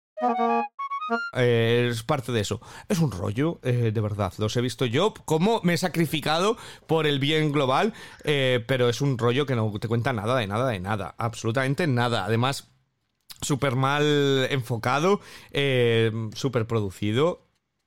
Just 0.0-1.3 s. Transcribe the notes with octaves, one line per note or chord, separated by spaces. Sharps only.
D#5
B3
A#3 G#5
F#5
A#3
G#5
C#6
C#6
D#6
A#3 F6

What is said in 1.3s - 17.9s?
Eh, es parte de eso. Es un rollo, eh, de verdad. Los he visto yo. Cómo me he sacrificado por el bien global, eh, pero es un rollo que no te cuenta nada de nada de nada, absolutamente nada. Además, súper mal enfocado, eh, súper producido.